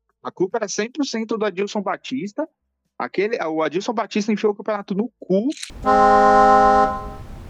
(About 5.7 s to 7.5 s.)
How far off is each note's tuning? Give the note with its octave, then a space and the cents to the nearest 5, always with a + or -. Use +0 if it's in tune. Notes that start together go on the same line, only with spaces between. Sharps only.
G#3 +0 C4 +0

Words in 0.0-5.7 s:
A culpa era 100% do Adilson Batista. Aquele, o Adilson Batista enfiou o campeonato no cu